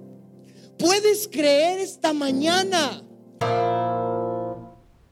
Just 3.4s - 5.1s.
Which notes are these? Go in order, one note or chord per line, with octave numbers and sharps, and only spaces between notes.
A#2 F3 E4